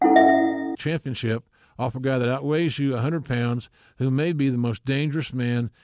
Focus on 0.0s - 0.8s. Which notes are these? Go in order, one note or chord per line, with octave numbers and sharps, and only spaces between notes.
C#4 E4 A4 F#5
E5